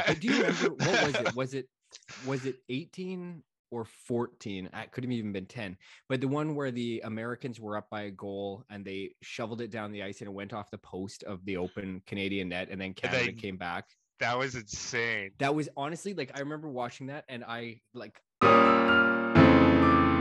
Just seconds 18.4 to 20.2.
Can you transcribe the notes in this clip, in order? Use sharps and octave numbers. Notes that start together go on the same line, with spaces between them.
A#2 G3 A#3 C#4 D#6
E6
F6
F2 C#3 E3 A3 C4
D6